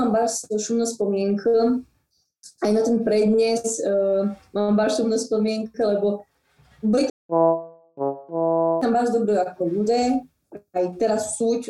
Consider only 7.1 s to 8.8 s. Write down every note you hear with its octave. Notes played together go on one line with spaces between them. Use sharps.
E3
C#3
E3